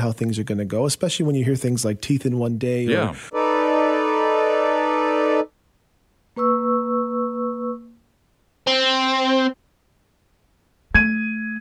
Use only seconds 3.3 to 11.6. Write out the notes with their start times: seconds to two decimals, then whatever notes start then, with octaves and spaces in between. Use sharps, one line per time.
3.34 D#4 A4 B4 D5
6.36 A#3 B4 C#6 E6
8.67 C4
10.94 A3 G#6 D#7